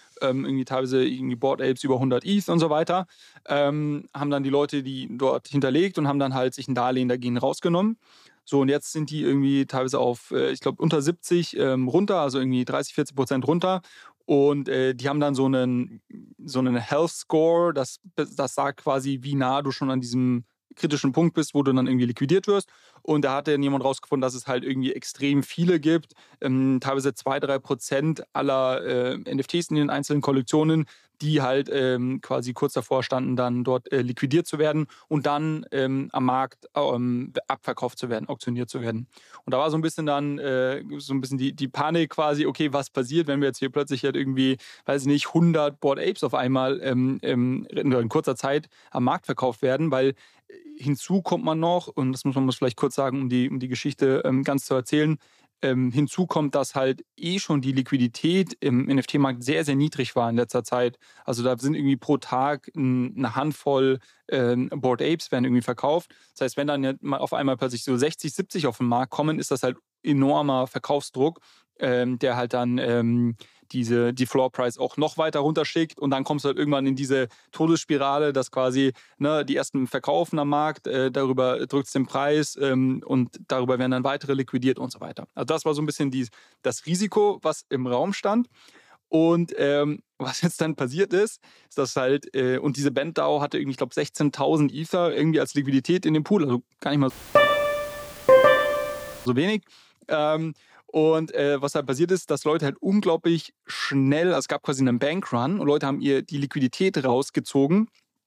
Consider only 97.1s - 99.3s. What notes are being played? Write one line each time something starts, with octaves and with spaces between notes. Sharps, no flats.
D5
C5
D5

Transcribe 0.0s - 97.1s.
Ähm, irgendwie teilweise irgendwie Board Apes über 100 ETH und so weiter. Ähm, haben dann die Leute die dort hinterlegt und haben dann halt sich ein Darlehen dagegen rausgenommen. So, und jetzt sind die irgendwie teilweise auf, äh, ich glaube, unter 70 ähm, runter, also irgendwie 30, 40 Prozent runter. Und äh, die haben dann so einen, so einen Health Score, das, das sagt quasi, wie nah du schon an diesem kritischen Punkt bist, wo du dann irgendwie liquidiert wirst. Und da hat dann jemand rausgefunden, dass es halt irgendwie extrem viele gibt. Ähm, teilweise zwei, drei Prozent aller äh, NFTs in den einzelnen Kollektionen die halt ähm, quasi kurz davor standen, dann dort äh, liquidiert zu werden und dann ähm, am Markt ähm, abverkauft zu werden, auktioniert zu werden. Und da war so ein bisschen dann äh, so ein bisschen die, die Panik quasi, okay, was passiert, wenn wir jetzt hier plötzlich halt irgendwie, weiß ich nicht, 100 Board Apes auf einmal ähm, ähm, in kurzer Zeit am Markt verkauft werden, weil äh, hinzu kommt man noch, und das muss man muss vielleicht kurz sagen, um die, um die Geschichte ähm, ganz zu erzählen, ähm, hinzu kommt, dass halt eh schon die Liquidität im NFT-Markt sehr, sehr niedrig war in letzter Zeit. Also da sind irgendwie pro Tag eine Handvoll ähm, Board Apes werden irgendwie verkauft. Das heißt, wenn dann auf einmal plötzlich so 60, 70 auf den Markt kommen, ist das halt enormer Verkaufsdruck, ähm, der halt dann ähm, diese, die Floor Price auch noch weiter runterschickt und dann kommst du halt irgendwann in diese Todesspirale, dass quasi ne, die ersten verkaufen am Markt, äh, darüber drückt es den Preis ähm, und darüber werden dann weitere liquidiert und so weiter. Also das war so ein bisschen die, das Risiko, was im Raum stand. Und ähm, was jetzt dann passiert ist, ist dass halt, äh, und diese Banddau hatte irgendwie, ich glaube, 16.000 Ether irgendwie als Liquidität in dem Pool, also gar nicht mal